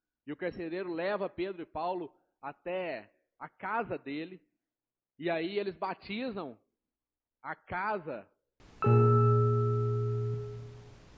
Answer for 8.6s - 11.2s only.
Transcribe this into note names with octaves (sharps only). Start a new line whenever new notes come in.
A#2 G#4 E6